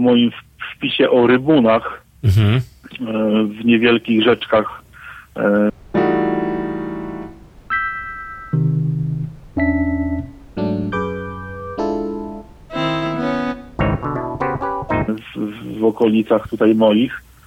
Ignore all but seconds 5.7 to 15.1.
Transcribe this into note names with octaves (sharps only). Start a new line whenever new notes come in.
E3 G3 A3 D#4 F4 F#4
E6 G6 B6
C3 D#3
E2 C#4 D4 E5 A5 B6
G#2 F#3 A3 D4
F#2 G#4 B4 D6 G6
G#3 D4 E4 F4 A4
D#3 C4 E4
B3 C#4
G#1 C#2 E3 C4 D#4 C#5
B2 D3
B2 D4 E4
C#3 B3 F#4 G4 B4 C5
C#4 G4 B4
G#1 E2 A#2 D#4 C5 E5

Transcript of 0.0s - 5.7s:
moim wpisie o rybunach Mhm. e, w niewielkich rzeczkach e,